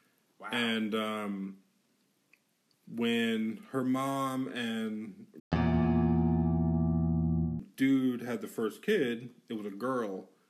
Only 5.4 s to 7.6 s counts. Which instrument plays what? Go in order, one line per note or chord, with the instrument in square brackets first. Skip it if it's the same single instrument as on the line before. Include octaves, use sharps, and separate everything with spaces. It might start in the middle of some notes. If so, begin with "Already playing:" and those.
[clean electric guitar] E2 A#2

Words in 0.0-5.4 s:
Wow. And um, when her mom and